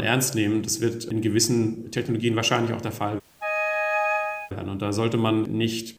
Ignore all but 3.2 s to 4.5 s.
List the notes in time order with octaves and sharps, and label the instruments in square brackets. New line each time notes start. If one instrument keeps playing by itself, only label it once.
[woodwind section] D#5 G#5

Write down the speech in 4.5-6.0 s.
werden. Und da sollte man nicht